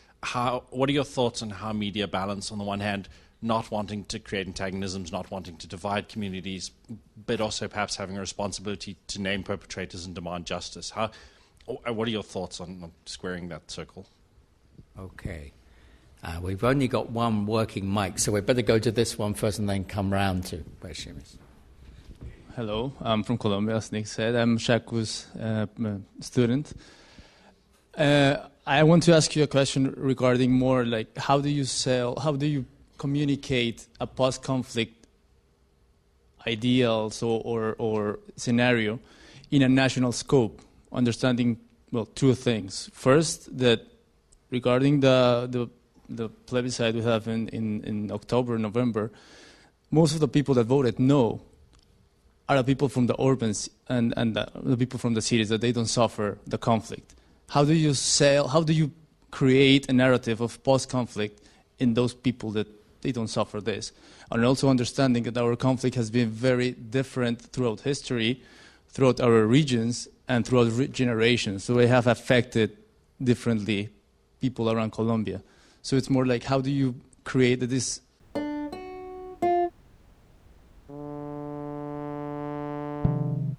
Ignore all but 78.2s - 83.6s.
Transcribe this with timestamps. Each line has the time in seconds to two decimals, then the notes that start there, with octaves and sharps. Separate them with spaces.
78.35 D4
78.72 F#4
79.42 F4
80.90 D3
83.05 C3 D#3 F3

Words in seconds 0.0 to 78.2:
how, what are your thoughts on how media balance, on the one hand, not wanting to create antagonisms, not wanting to divide communities, but also perhaps having a responsibility to name perpetrators and demand justice? How, what are your thoughts on, on squaring that circle? Okay. Uh, we've only got one working mic, so we better go to this one first and then come round to where Shim is. Hello, I'm from Colombia, as Nick said. I'm Shaku's uh, student. Uh, I want to ask you a question regarding more like how do you sell, how do you communicate a post conflict ideal so, or, or scenario in a national scope, understanding, well, two things. First, that regarding the, the the plebiscite we have in, in, in October, November, most of the people that voted no are the people from the urbans and, and the, the, people from the cities that they don't suffer the conflict. How do you sell, how do you create a narrative of post-conflict in those people that they don't suffer this? And also understanding that our conflict has been very different throughout history, throughout our regions, and throughout re- generations. So they have affected differently people around Colombia. So it's more like how do you create this